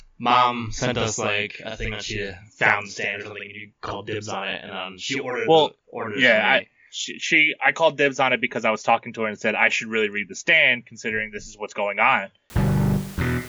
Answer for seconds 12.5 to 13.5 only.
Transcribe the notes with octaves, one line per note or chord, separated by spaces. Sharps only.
G1 B2 G3
E2 B2